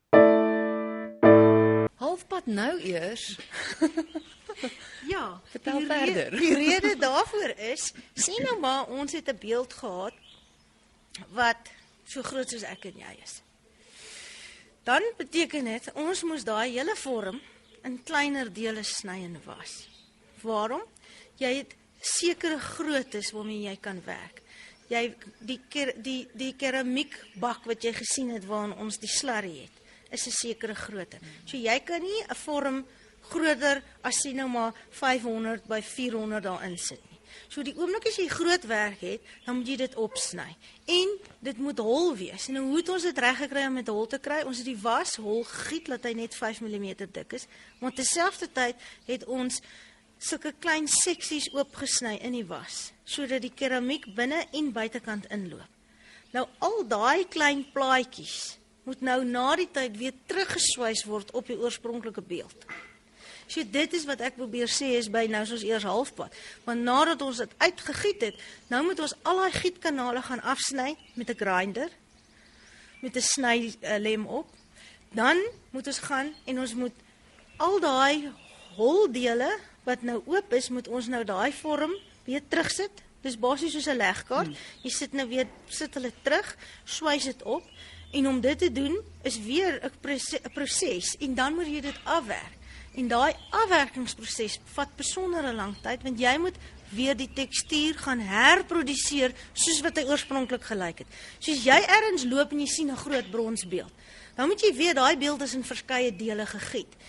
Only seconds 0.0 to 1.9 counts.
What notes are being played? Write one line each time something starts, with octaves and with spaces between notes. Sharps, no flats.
A3 E4 D5
A2 A3 E4 D5